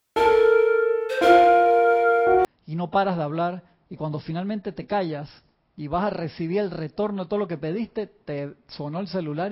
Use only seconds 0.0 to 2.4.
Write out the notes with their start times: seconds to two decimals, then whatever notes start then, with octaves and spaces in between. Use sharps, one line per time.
0.16 A4 A#4
1.10 C5
1.21 F4 A#4
2.27 F#4